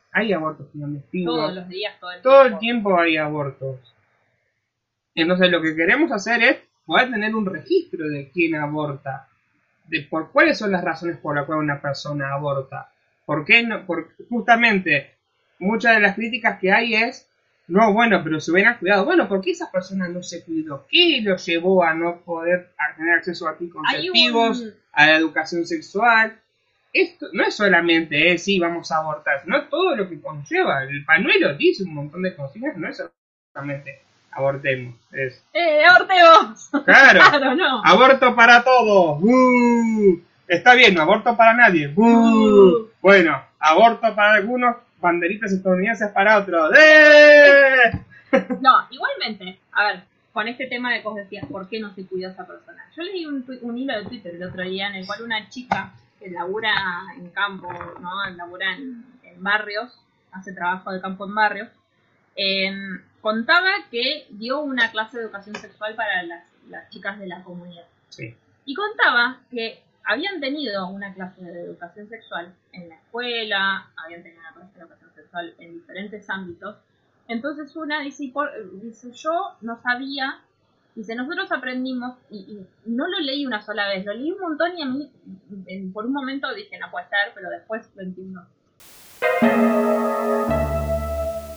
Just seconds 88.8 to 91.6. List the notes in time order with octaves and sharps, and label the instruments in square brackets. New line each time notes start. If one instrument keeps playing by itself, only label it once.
[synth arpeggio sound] B4 C5 D#5 F5
A#3 G#4 C#5 D#5 E5 A5
D2 E5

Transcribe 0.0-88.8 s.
Hay abortos clandestinos. Todos los días, todo el Todo el tiempo. tiempo hay abortos. Entonces lo que queremos hacer es poder tener un registro de quién aborta, de por cuáles son las razones por las cuales una persona aborta. ¿Por qué no? Justamente, muchas de las críticas que hay es, no, bueno, pero se hubieran cuidado. Bueno, ¿por qué esa persona no se cuidó? ¿Qué lo llevó a no poder a tener acceso a anticonceptivos, un- a la educación sexual? Esto no es solamente, eh, sí, vamos a abortar, sino todo lo que conlleva. El pañuelo dice un montón de consignas, no es solamente abortemos. Es, ¡Eh, abortemos! claro, Claro, no. aborto para todos. ¡Uh! Está bien, no aborto para nadie. ¡Uh! ¡Uh! Bueno, aborto para algunos, banderitas estadounidenses para otros. ¡Eh! No, igualmente, a ver, con este tema de que vos decías, ¿por qué no se cuidó esa persona? Yo leí un, hilo de Twitter el otro día en el cual una chica que labura en campo, ¿no? Labura en, en barrios, hace trabajo de campo en barrios, em, contaba que dio una clase de educación sexual para las, las chicas de la comunidad. Sí. Y contaba que habían tenido una clase de educación sexual en la escuela, habían tenido una clase de educación sexual en diferentes ámbitos. Entonces una dice, "Y por- dice yo no sabía, dice, nosotros aprendimos, y, y no lo leí una sola vez, lo leí un montón y a mí en- por un momento dije, no puede ser, pero después lo entiendo.